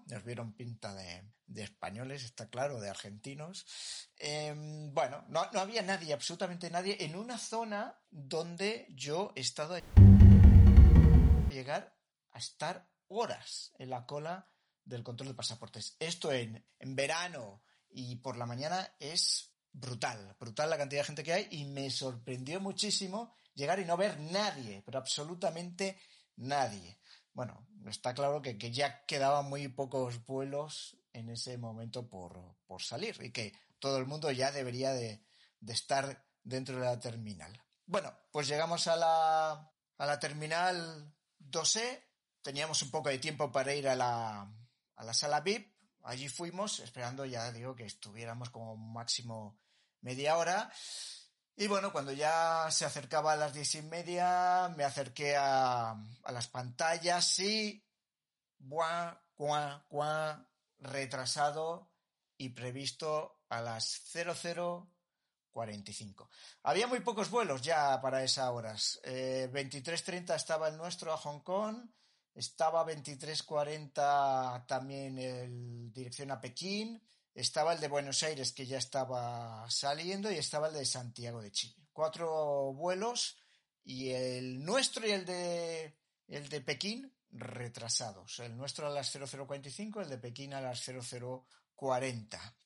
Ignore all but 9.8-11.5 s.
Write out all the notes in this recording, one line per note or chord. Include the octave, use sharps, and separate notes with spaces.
G2
G2
F#2
E2
F#2
F#2
E2
F#2
E2
F#2
E2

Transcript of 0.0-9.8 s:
Nos vieron pinta de, de españoles, está claro, de argentinos. Eh, bueno, no, no había nadie, absolutamente nadie, en una zona donde yo he estado a